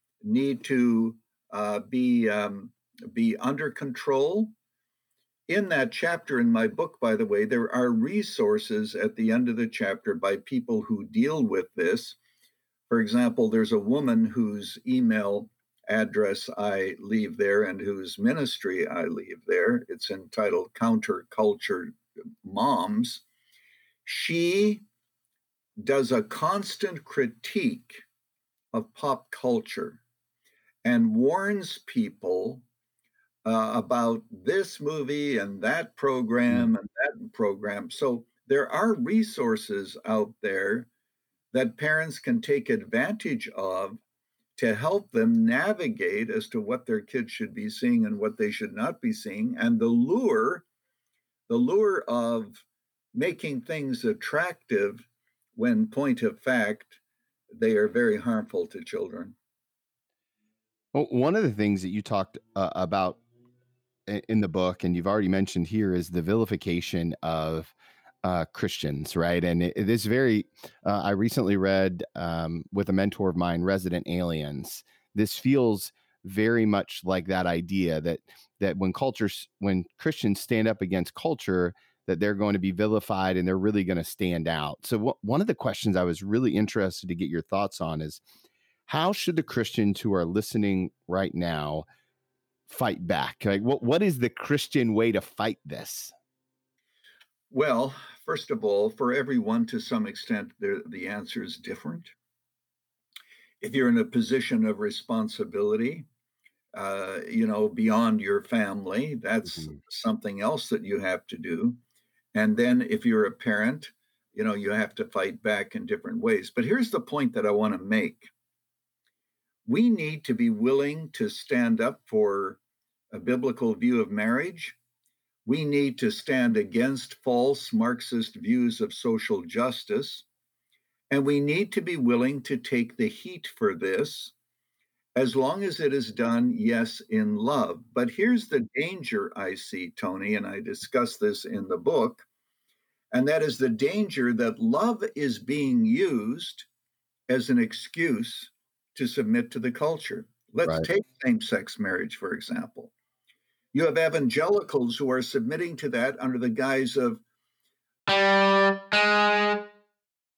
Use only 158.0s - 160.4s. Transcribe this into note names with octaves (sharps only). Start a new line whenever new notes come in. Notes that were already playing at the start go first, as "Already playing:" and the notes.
G3
G#3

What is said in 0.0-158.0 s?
need to uh, be um, be under control in that chapter in my book, by the way, there are resources at the end of the chapter by people who deal with this. For example, there's a woman whose email address I leave there and whose ministry I leave there. It's entitled Counterculture Moms. She does a constant critique of pop culture and warns people uh, about this movie and that program mm. and that program. So there are resources out there that parents can take advantage of to help them navigate as to what their kids should be seeing and what they should not be seeing and the lure the lure of making things attractive when point of fact they are very harmful to children well, one of the things that you talked uh, about in the book, and you've already mentioned here, is the vilification of uh, Christians, right? And it, it is very. Uh, I recently read um, with a mentor of mine, Resident Aliens. This feels very much like that idea that that when cultures, when Christians stand up against culture, that they're going to be vilified and they're really going to stand out. So, wh- one of the questions I was really interested to get your thoughts on is how should the Christians who are listening right now fight back? Like, what what is the Christian way to fight this? Well, first of all, for everyone, to some extent, the answer is different. If you're in a position of responsibility, uh, you know, beyond your family, that's mm-hmm. something else that you have to do. And then if you're a parent, you know, you have to fight back in different ways. But here's the point that I want to make we need to be willing to stand up for a biblical view of marriage. We need to stand against false Marxist views of social justice. And we need to be willing to take the heat for this as long as it is done, yes, in love. But here's the danger I see, Tony, and I discuss this in the book. And that is the danger that love is being used as an excuse to submit to the culture. Let's right. take same sex marriage, for example. You have evangelicals who are submitting to that under the guise of